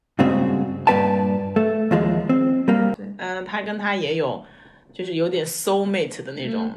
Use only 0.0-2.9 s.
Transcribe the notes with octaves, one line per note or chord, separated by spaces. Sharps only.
G2 A#2 C#3 G#3 C4 F#4
G2 A#2 A3 B4 G5 A5
A3
D#2 F3 G#3
C4
G3 A#3